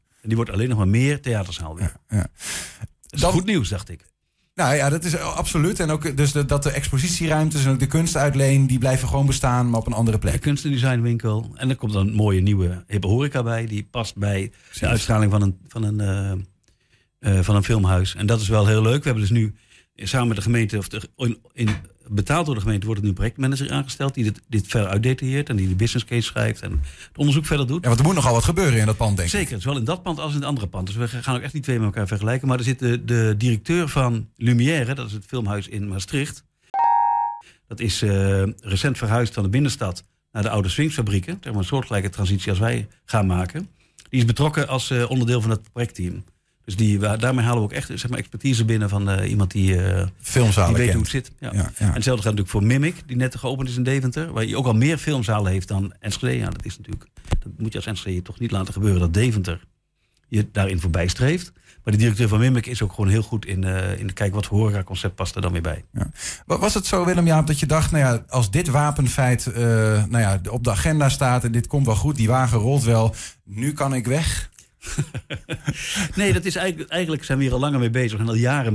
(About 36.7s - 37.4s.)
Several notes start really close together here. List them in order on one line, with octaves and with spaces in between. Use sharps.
G5 A#5 G#5